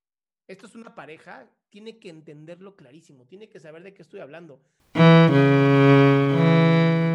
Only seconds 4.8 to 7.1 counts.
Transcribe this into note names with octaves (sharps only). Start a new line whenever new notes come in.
E3
C#3
E3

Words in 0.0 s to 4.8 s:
esto es una pareja, tiene que entenderlo clarísimo, tiene que saber de qué estoy hablando.